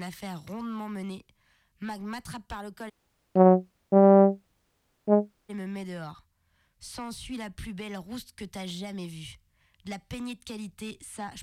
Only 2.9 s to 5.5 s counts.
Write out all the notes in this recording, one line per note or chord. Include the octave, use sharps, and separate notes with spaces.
F#3
G3
G#3